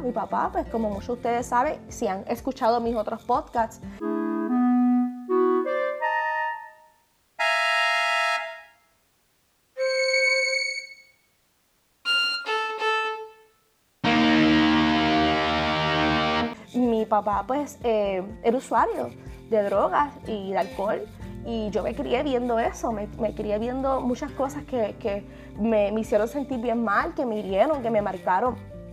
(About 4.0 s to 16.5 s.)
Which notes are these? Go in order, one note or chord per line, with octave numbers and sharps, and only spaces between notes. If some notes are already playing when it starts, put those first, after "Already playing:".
A3 D4 E4 G#4
B3
B3 E4 F#4
C5 D5
D#5 A5 A#5
E5 F5 G#5 A#5
C5 C#7
F6
A4
A4
A#3 D#4